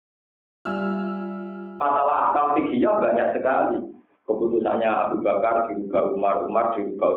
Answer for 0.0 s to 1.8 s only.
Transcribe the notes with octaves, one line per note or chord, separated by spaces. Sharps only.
G3 F4 E5 G#5 E6 F6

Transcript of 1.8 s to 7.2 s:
masalah akal fikihnya banyak sekali. Keputusannya Abu Bakar juga Umar, Umar juga